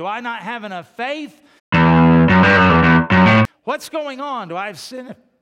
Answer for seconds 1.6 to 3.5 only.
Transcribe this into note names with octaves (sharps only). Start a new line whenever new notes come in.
E2
F#2
G2
F#2
E2
E2
F#2
A2